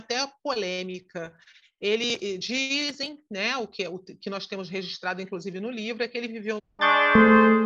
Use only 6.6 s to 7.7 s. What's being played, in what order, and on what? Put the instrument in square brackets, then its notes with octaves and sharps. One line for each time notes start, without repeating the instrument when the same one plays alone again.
[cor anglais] G#3 [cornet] D4 [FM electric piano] C#6 G6 A6
[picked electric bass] A3 [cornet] C5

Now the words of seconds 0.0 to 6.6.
até polêmica. Ele eh, dizem, né, o que, o que nós temos registrado, inclusive, no livro, é que ele viveu